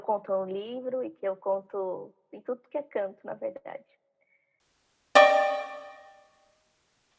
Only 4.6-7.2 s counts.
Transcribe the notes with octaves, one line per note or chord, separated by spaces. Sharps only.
D5 D#5 G5 C#6